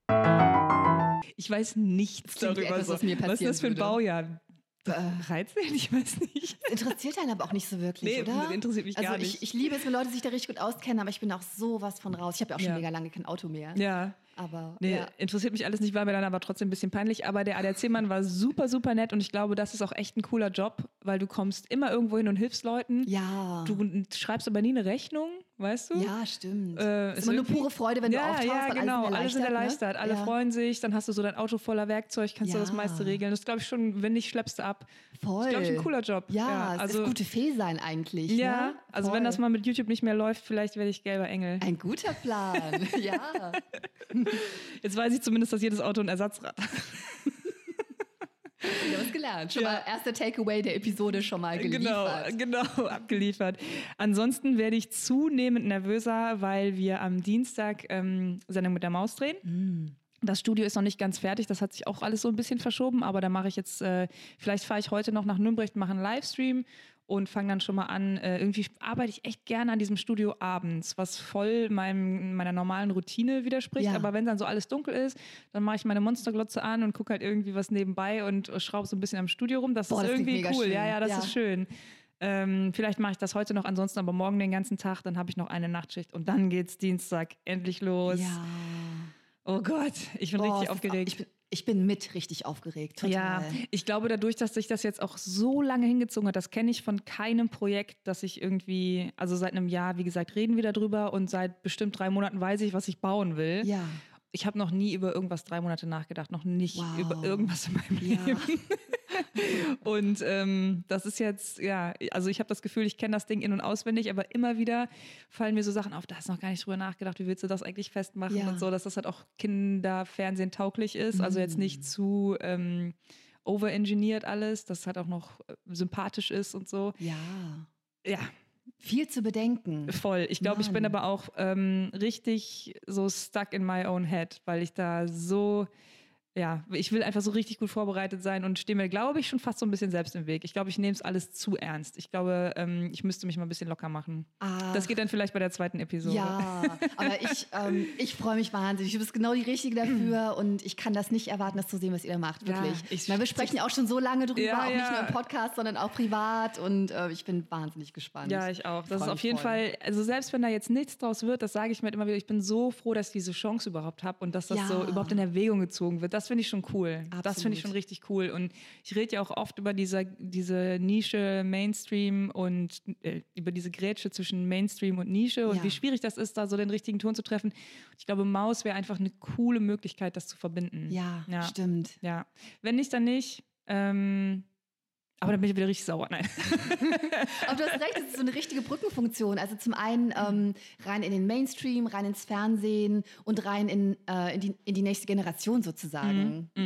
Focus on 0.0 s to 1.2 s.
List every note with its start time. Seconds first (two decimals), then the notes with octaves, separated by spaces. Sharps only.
0.09 A2 E5
0.24 E3 E5
0.39 F#2 F#5
0.54 D#3 B5
0.70 F#2 C6
0.84 E3 B5
0.99 A5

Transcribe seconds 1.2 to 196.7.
ich weiß nichts darüber. etwas, so. was mir was ist das für ein. Baujahr? 13? Ich weiß nicht. Interessiert einen aber auch nicht so wirklich, Nee, oder? interessiert mich also gar ich, nicht. ich liebe es, wenn Leute sich da richtig gut auskennen, aber ich bin auch sowas von raus. Ich habe ja auch schon Ja. mega lange kein Auto mehr. Ja. Aber Nee, ja. interessiert mich alles nicht, war mir dann aber trotzdem ein bisschen peinlich. Aber der ADAC-Mann war super, super nett und ich glaube, das ist auch echt ein cooler Job, weil du kommst immer irgendwo hin und hilfst Leuten. Ja. Du schreibst aber nie eine Rechnung, weißt du? ja, stimmt. Äh, ist immer nur pure Freude, wenn ja, du auftauchst. Ja, genau. Alles Alles sind erleichtert. erleichtert. Alle ne? ja. freuen sich. Dann hast du so dein Auto voller Werkzeug, kannst du Ja. das meiste regeln. Das glaube ich schon, wenn nicht, schleppst du ab. Voll. Das ist, glaube ich, ein cooler Job. Ja, es also, ist gute Fee sein eigentlich. Ja, ne? also wenn das mal mit YouTube nicht mehr läuft, vielleicht werde ich gelber Engel. Ein guter Plan, ja. Jetzt weiß ich zumindest, dass jedes Auto ein Ersatzrad hat. Wir haben es gelernt. Schon Ja. mal erster Takeaway der Episode schon mal geliefert. Genau, genau, abgeliefert. Ansonsten werde ich zunehmend nervöser, weil wir am Dienstag ähm, Sendung mit der Maus drehen. Mm. Das Studio ist noch nicht ganz fertig, das hat sich auch alles so ein bisschen verschoben, aber da mache ich jetzt, äh, vielleicht fahre ich heute noch nach Nürnberg, mache einen Livestream und fange dann schon mal an. Äh, irgendwie arbeite ich echt gerne an diesem Studio abends, was voll meinem, meiner normalen Routine widerspricht. Ja. Aber wenn dann so alles dunkel ist, dann mache ich meine Monsterglotze an und gucke halt irgendwie was nebenbei und schraube so ein bisschen am Studio rum. Das Boah, ist das irgendwie cool. schön. Ja, ja, das Ja. ist schön. Ähm, vielleicht mache ich das heute noch, ansonsten aber morgen den ganzen Tag. Dann habe ich noch eine Nachtschicht und dann geht's Dienstag endlich los. Ja. Oh Gott, ich bin Boah, richtig aufgeregt. Ich bin, ich bin mit richtig aufgeregt. Total. Ja, ich glaube, dadurch, dass sich das jetzt auch so lange hingezogen hat, das kenne ich von keinem Projekt, dass ich irgendwie, also seit einem Jahr, wie gesagt, reden wir darüber und seit bestimmt drei Monaten weiß ich, was ich bauen will. Ja. Ich habe noch nie über irgendwas drei Monate nachgedacht, noch nicht Wow. über irgendwas in meinem Ja. Leben. und ähm, das ist jetzt, ja, also ich habe das Gefühl, ich kenne das Ding in- und auswendig, aber immer wieder fallen mir so Sachen auf, da hast du noch gar nicht drüber nachgedacht, wie willst du das eigentlich festmachen Ja. und so, dass das halt auch Kinderfernsehen tauglich ist, also jetzt Mm. nicht zu ähm, overengineert alles, dass es halt auch noch äh, sympathisch ist und so. Ja. Ja, Viel zu bedenken. voll. Ich glaube, ich bin aber auch ähm, richtig so stuck in my own head, weil ich da so, ja, ich will einfach so richtig gut vorbereitet sein und stehe mir, glaube ich, schon fast so ein bisschen selbst im Weg. Ich glaube, ich nehme es alles zu ernst. Ich glaube, ähm, ich müsste mich mal ein bisschen locker machen. Ah. Das geht dann vielleicht bei der zweiten Episode. Ja, aber ich, ähm, ich freue mich wahnsinnig. Du bist genau die Richtige dafür und ich kann das nicht erwarten, das zu sehen, was ihr da macht. Ja, Wirklich. ich- Weil wir sprechen ja auch schon so lange drüber, Ja, auch nicht ja. nur im Podcast, sondern auch privat und äh, ich bin wahnsinnig gespannt. Ja, ich auch. Das ist auf jeden voll. Fall, also selbst wenn da jetzt nichts draus wird, das sage ich mir halt immer wieder, ich bin so froh, dass ich diese Chance überhaupt habe und dass das Ja. so überhaupt in Erwägung gezogen wird. Das finde ich schon cool. Das finde Absolut. ich schon richtig cool. Und ich rede ja auch oft über diese, diese Nische Mainstream und äh, über diese Grätsche zwischen Mainstream und Nische und Ja. wie schwierig das ist, da so den richtigen Ton zu treffen. Ich glaube, Maus wäre einfach eine coole Möglichkeit, das zu verbinden. Ja, ja. stimmt. Ja. Wenn nicht, dann nicht. Ähm, aber dann bin ich wieder richtig sauer. Nein. Aber du hast recht, es ist so eine richtige Brückenfunktion. Also zum einen ähm, rein in den Mainstream, rein ins Fernsehen und rein in, äh, in, die, in die nächste Generation sozusagen.